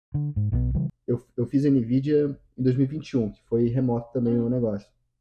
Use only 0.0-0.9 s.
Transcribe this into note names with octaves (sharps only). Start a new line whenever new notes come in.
D3
G#2
B1 B2 D#3 B3
C#3 E3 G3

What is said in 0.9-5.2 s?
eu, eu fiz a NVIDIA em 2021, que foi remoto também o negócio.